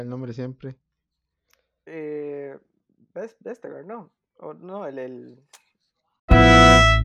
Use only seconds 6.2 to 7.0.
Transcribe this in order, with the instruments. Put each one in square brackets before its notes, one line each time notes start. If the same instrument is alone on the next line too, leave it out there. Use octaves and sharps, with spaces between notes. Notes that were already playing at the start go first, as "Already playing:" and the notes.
[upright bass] A1 [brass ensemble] F3 B3 E4 [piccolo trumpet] E5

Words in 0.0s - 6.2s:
el nombre siempre. Eh, ¿no? O, no, el,